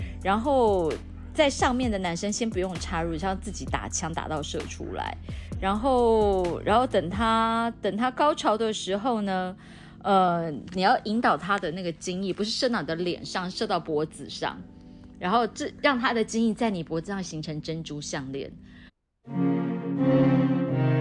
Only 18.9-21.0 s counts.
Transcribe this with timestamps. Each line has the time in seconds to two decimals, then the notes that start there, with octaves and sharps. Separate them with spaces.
19.28 C#3 F3 A#3
19.98 C#3 F3 C4
20.68 C3 D#3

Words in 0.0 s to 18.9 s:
然后在上面的男生先不用插入，像自己打枪打到射出来。然后然后等他等他高潮的时候呢，呃你要引导他的那个精液不是射到你的脸上，射到脖子上，然后这让他的精液在你脖子上形成珍珠项链。